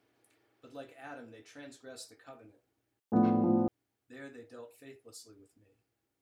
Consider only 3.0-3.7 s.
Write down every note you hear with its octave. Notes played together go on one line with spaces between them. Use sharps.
A2 F3 B3 D4
A2 F3 B3 D4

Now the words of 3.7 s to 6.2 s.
There they dealt faithlessly with me.